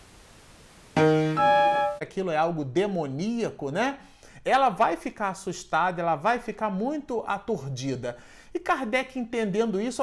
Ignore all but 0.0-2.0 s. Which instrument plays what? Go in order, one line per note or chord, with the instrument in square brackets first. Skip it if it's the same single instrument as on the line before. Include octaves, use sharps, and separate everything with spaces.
[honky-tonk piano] D#3 A#4
[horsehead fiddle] D5 G#5 [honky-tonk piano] E6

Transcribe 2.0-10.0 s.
aquilo é algo demoníaco, né? Ela vai ficar assustada, ela vai ficar muito aturdida. E Kardec, entendendo isso,